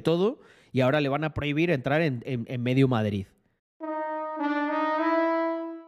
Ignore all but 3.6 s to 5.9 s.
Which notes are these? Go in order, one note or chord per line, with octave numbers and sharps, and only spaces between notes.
D#4
D4
D#4
E4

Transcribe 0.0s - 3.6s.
todo, y ahora le van a prohibir entrar en, medio Madrid.